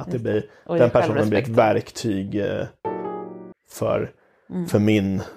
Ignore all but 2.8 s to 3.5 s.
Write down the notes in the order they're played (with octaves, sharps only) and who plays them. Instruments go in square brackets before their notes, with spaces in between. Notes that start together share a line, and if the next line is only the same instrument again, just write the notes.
[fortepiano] A#2 F#3 A#3 D#4 G4 [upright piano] A4
[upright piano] G#4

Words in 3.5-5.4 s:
för, för min,